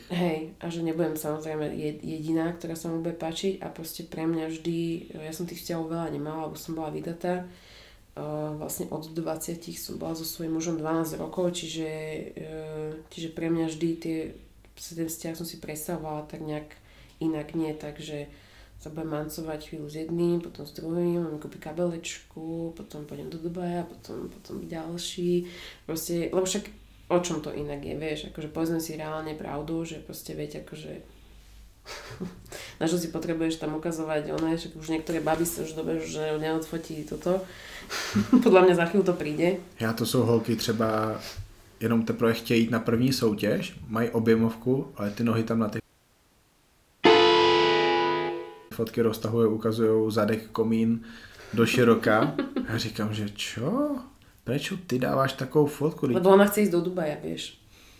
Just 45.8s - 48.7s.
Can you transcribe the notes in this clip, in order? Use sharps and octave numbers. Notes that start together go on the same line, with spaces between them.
F4 G#4 A4 B4